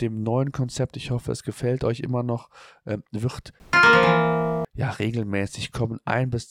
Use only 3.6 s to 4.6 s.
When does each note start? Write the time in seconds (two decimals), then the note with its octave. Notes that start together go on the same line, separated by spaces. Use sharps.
3.73 F4
3.83 A#3
3.93 F3
4.03 E3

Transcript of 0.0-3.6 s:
dem neuen Konzept. Ich hoffe, es gefällt euch immer noch. Äh, wird